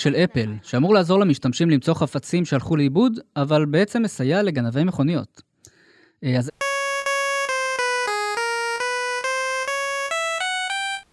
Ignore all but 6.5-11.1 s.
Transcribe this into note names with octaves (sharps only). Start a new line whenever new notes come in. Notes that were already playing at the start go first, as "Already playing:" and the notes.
C#5
C#5
C5
B4
G#4
A#4
B4
C5
C#5
E5
F#5
G5